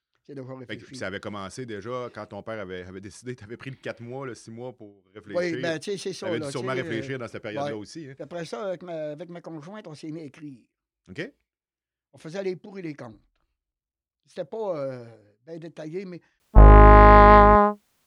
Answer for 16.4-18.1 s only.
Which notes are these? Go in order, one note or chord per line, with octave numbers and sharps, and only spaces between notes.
G#1 G#3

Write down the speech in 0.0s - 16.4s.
C'est déjà Fait que- réfléchi. ça avait commencé déjà quand ton père avait, avait décidé. Tu avais pris le 4 mois, le 6 mois pour réfléchir. Oui, ben, tu sais, c'est tu ça. avais là, dû sûrement tu réfléchir dans cette période-là ouais. aussi. hein. Après ça, avec ma, avec ma conjointe, on s'est mis à écrire. OK? On faisait les pour et les contre. C'était pas euh, bien détaillé, mais